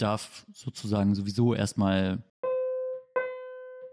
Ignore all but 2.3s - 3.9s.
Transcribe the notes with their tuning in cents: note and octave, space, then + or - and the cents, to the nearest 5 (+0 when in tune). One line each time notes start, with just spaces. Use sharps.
C5 -30
C5 -45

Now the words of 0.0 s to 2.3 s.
darf sozusagen sowieso erstmal